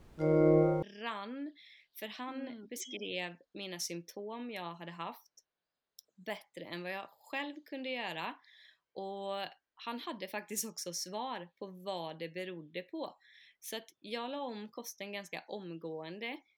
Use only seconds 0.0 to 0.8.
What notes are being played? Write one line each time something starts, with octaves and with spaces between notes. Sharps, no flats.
D#3 F4 C5 C#5